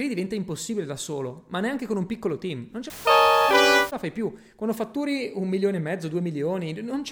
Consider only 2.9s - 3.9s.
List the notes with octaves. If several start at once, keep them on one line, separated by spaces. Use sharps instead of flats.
A#4 C#5 D#5 G#5 A5
C#4 D4 G4 B4